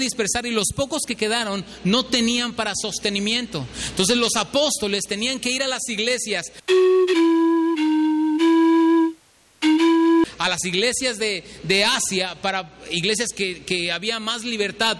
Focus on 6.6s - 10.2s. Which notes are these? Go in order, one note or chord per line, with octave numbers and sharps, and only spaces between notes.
F#4
F#4
E4
D#4
E4
D#4
E4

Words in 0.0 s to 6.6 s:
dispersar y los pocos que quedaron no tenían para sostenimiento. Entonces los apóstoles tenían que ir a las iglesias,